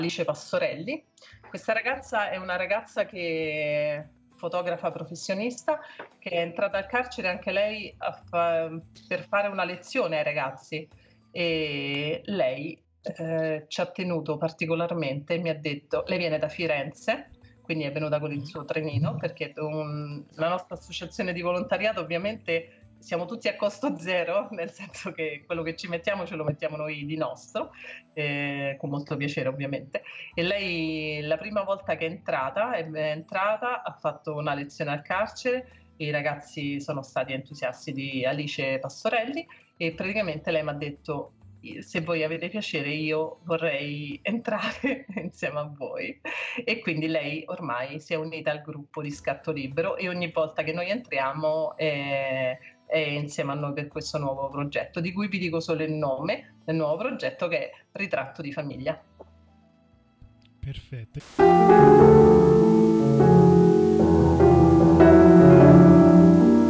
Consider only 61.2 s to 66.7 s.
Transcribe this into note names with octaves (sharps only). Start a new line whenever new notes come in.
F3 F4 G4
A3
F#4 G#4
D3
D2 G4 A4
F3
A3
E3
A3
C#3
F2 F#4 G#4
E3
A3
E3
E2
C3
E2 F4 G4
E3
E2
F#3 E4 F#4
F2
C#3
F4
F2 D4 E4
F#3
F2
G3
A#3